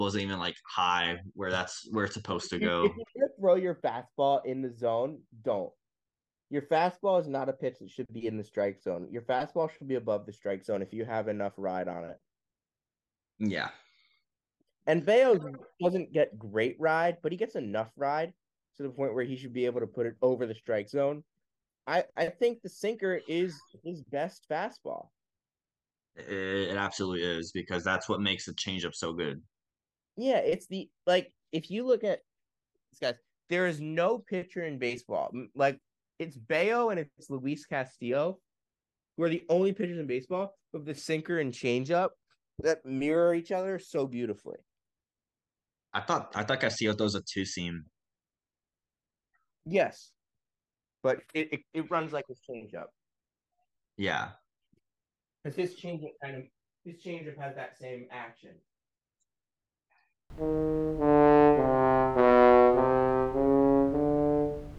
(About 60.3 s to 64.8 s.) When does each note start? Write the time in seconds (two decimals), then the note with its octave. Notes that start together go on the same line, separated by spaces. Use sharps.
60.40 D#3
60.99 D3
61.57 C3
62.16 B2
62.75 C3
63.34 C#3
63.93 D3